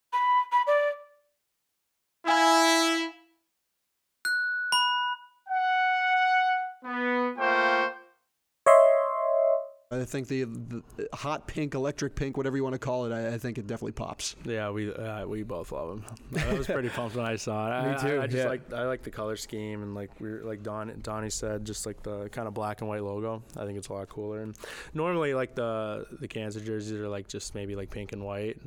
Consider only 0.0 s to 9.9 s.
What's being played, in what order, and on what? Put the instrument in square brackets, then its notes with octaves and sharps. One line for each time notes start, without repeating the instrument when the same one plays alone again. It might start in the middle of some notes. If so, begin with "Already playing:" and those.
[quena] B5
B5
D5
[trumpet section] E4 [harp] F5 G#5 E6
[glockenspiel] F#6
B5
[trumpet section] F#5
B3
A3 A#3 F4 C5 G5 C#6
[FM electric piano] C#5 D#5 E5 C6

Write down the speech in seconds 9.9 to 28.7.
I think the, the hot pink, electric pink, whatever you want to call it, I, I think it definitely pops. Yeah, we uh, we both love them. I was pretty pumped when I saw it. I, Me too, I, I just yeah. like I like the color scheme and like we are like Don Donnie said, just like the kind of black and white logo. I think it's a lot cooler. And normally like the the Kansas jerseys are like just maybe like pink and white.